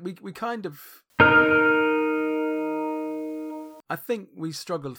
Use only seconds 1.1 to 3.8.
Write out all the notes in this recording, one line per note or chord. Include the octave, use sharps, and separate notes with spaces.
D#4 A#4 F6